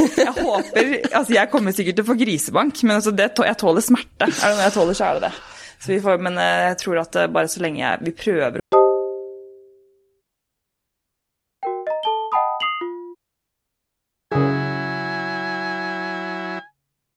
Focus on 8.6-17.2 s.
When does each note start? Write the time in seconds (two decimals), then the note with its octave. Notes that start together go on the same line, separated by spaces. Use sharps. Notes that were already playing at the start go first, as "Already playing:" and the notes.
8.72 G4 C5 D#5 A5 D#6
11.63 F#4 A#4 G5
11.87 D#5 A#5
12.03 A4 A5 G7
12.32 D#5 F#5 G5 A5 B5 D#6
12.60 D#6 C7 F7 F#7
12.81 F4
14.32 C#3 F#3 E4 G#4 G#5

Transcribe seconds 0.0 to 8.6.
Jeg håper Altså, jeg kommer sikkert til å få grisebank, men altså, det, jeg tåler smerte. Er det noe jeg tåler, så er det det. Så vi får, men eh, jeg tror at eh, bare så lenge jeg, vi prøver